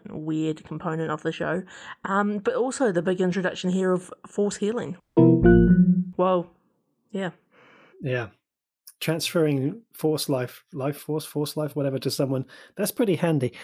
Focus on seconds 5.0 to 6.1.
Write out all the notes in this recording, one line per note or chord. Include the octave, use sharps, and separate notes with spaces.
C3 F3 B3 E4 A#4
G#1 A2 F3 A#3 F4 F#6
F3 F#3